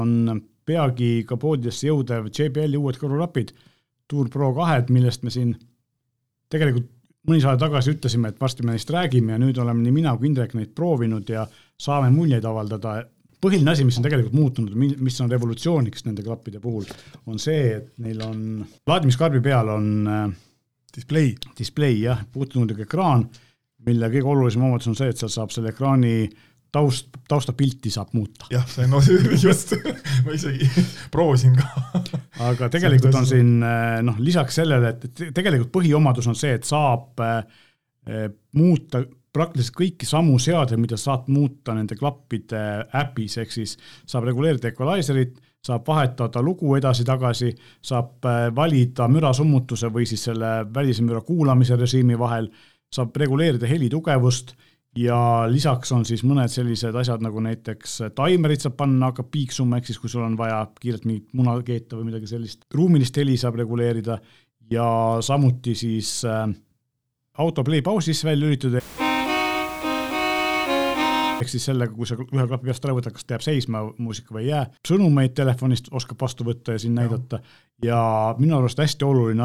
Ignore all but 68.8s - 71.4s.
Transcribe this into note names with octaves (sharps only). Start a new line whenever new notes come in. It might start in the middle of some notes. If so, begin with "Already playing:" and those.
C4 D#4
D#4 F#4
C4 D#4
D#4 F#4
C#4 F4
C4 D#4